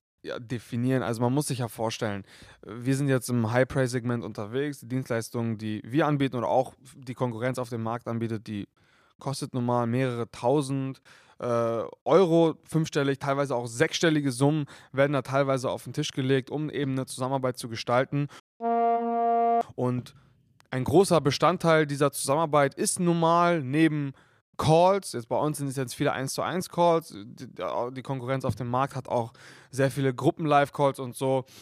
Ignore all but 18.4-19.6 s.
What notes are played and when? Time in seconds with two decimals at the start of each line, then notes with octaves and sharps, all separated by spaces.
18.61 A#3
18.98 A#3